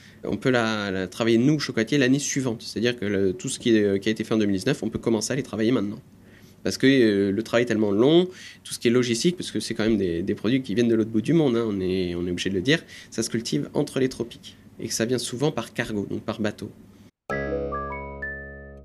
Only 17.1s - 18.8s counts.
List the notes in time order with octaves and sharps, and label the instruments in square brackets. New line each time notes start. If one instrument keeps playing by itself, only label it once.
[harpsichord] C#2 [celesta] E6 G#6 B6
[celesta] D#4 B4
D6 G#6
B5 C#7
A6